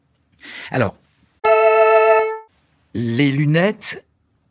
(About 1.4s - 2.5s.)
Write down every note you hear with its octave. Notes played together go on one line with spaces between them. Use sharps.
A4 E5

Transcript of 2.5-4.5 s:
les lunettes,